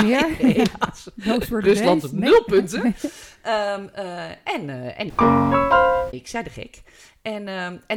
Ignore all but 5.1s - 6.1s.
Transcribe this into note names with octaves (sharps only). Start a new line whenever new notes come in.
F#1 A#3 B5 D6
C#5 B5 C#6 E6
C5 F5 B5 C6 F6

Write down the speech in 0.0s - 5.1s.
meer mag. niet meer. Rusland Nee. nul punten. Ehm, eh, en, eh, en